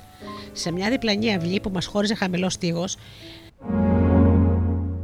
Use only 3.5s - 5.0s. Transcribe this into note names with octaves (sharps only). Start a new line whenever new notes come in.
G#1 F2 F#3 G#3 A#3 C#4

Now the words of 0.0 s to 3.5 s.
Σε μια διπλανή αυλή που μας χώριζε χαμηλός στίγος,